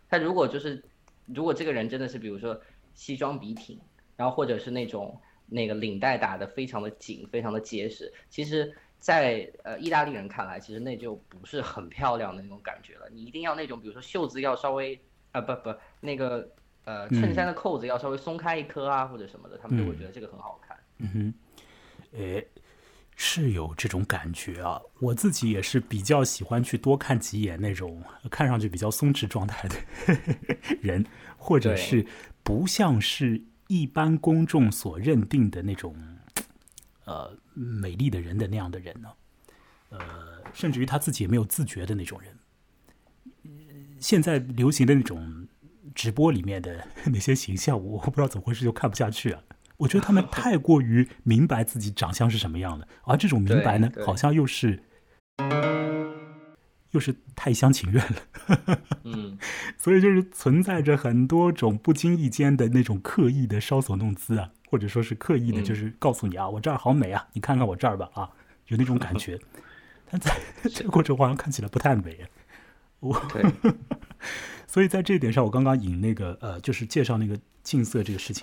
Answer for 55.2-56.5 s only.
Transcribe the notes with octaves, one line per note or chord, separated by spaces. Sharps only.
C#3
D3
D#3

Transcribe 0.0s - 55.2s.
他如果就是如果这个人真的是比如说西装笔挺，然后或者是那种那个领带打得非常的紧，非常的结实，其实。在呃意大利人看来，其实那就不是很漂亮的那种感觉了。你一定要那种，比如说袖子要稍微啊不不那个呃衬衫的扣子要稍微松开一颗啊或者什么的，他们就会觉得这个很好看。嗯哼，诶，是有这种感觉啊。我自己也是比较喜欢去多看几眼那种看上去比较松弛状态的人，或者是不像是一般公众所认定的那种。呃，美丽的人的那样的人呢，呃，甚至于他自己也没有自觉的那种人。现在流行的那种直播里面的 那些形象，我我不知道怎么回事就看不下去啊。我觉得他们太过于明白自己长相是什么样的，而这种明白呢，好像又是